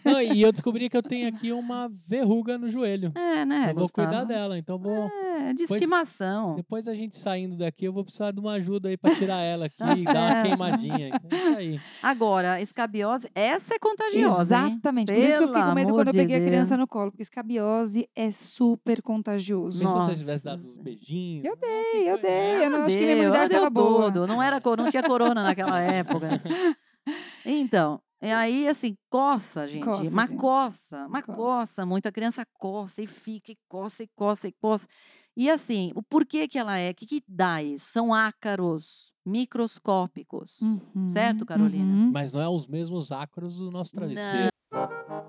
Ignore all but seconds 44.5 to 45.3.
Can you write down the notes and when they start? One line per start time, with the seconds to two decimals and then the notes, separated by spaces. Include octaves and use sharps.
44.73 C3 D#3 G3 C4 A4
44.90 A#4
45.08 D#3 G#3